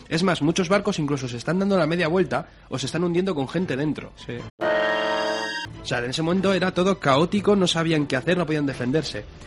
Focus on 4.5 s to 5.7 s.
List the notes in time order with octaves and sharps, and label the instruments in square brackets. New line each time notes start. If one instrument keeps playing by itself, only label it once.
[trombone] A2 [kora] F3 D4 D#4 [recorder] D#5 [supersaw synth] A#5 G6 G#6